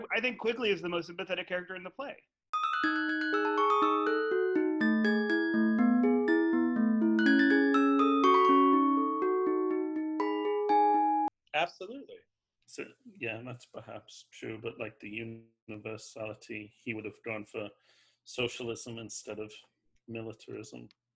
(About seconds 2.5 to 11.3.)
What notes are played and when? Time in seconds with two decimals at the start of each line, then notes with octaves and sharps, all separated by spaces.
2.53 D#6
2.64 E6
2.73 F#6
2.84 D#4 G#6
2.96 F#6
3.08 D#4 G#6
3.21 F#6
3.33 G#4 E6
3.45 A5
3.58 G#4 C#6
3.70 D#6
3.82 D#4 E6
4.07 A4 F#6
4.31 F#4
4.56 D#4
4.81 A3 A6
5.04 G#4 G#6
5.30 E4 G#6
5.54 A3
5.79 B3
6.03 G#4
6.28 E4 A6
6.53 B3
6.76 A3
7.02 E4
7.19 F#6
7.26 C#4 G#6
7.39 A6
7.50 G#4 G#6
7.74 C#4 E6
7.99 A4 D#6
8.24 F#4 C#6
8.34 B5
8.45 C#4 C#6
8.73 D#4
8.97 A4
9.22 F#4
9.47 D#4
9.71 D#4
9.96 D#4
10.20 G#4 B5
10.45 G#4
10.69 D#4 G#5
10.94 D#4